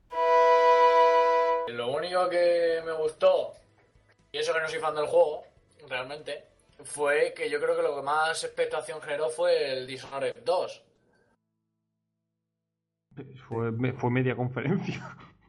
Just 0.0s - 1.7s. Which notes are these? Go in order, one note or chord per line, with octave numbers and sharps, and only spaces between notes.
E4 B4